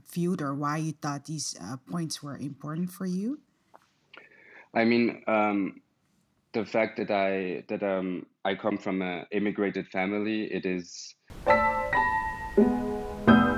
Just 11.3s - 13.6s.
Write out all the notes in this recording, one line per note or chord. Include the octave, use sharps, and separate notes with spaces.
C5 D5 A5 E6 B6
A5 B5 A#6
G#3 B3
F1 B3 D#6 E6 G6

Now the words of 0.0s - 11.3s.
viewed or why you thought these uh, points were important for you? I mean, um, the fact that I that um I come from an immigrated family, it is